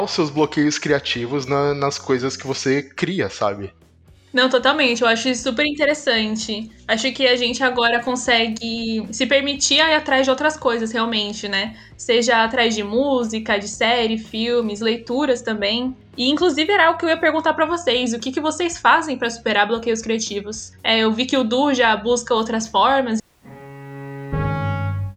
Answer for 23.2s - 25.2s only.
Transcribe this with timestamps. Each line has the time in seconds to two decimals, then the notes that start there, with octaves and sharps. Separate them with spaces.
23.42 C#3
24.32 G#1 G2 C#4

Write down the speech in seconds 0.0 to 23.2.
os seus bloqueios criativos na, nas coisas que você cria, sabe? Não, totalmente. Eu acho isso super interessante. Acho que a gente agora consegue se permitir ir atrás de outras coisas, realmente, né? Seja atrás de música, de série, filmes, leituras também. E inclusive era algo que eu ia perguntar para vocês, o que, que vocês fazem para superar bloqueios criativos? É, eu vi que o Du já busca outras formas.